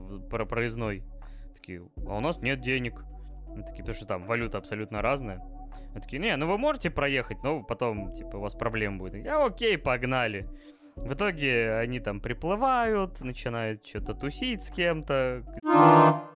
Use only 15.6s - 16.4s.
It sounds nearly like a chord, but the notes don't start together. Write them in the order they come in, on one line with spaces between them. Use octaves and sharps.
D#4 F4 D4 D#3 E3